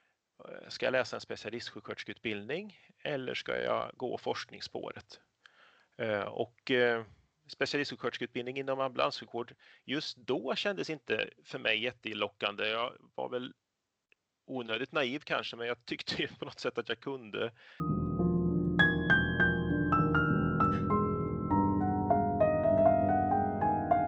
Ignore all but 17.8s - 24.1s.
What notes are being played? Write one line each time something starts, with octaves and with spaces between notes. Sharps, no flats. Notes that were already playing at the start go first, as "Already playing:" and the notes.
Already playing: D#2 D3 F3 D#6
E1
F3
D3
D#2 G#6
E1 G6
F3 G6
D3
E6
D#2
F6
E1
G2 E6
G#3 C6
D#3
G2 A#5
G2 F#5
G#3 F5
D#3 D#5
E5
G2
E5
F5
G2
F#5
G#3 G5
D#3 G#5
F5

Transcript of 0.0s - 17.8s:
eh, ska jag läsa en specialistsjuksköterskeutbildning eller ska jag gå forskningsspåret? Eh, och eh, specialistsjuksköterskeutbildning inom ambulanssjukvård just då kändes inte för mig jättelockande. Jag var väl onödigt naiv kanske, men jag tyckte på något sätt att jag kunde